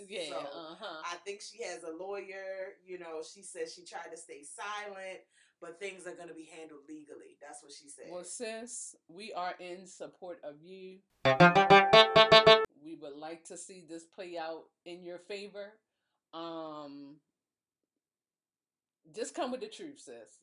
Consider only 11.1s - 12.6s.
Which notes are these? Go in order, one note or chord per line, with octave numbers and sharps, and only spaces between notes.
C3
F3
G3
G3
A3
A3
A3
A3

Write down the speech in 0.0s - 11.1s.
Yeah. So uh huh. I think she has a lawyer. You know, she says she tried to stay silent, but things are going to be handled legally. That's what she said. Well, sis, we are in support of you.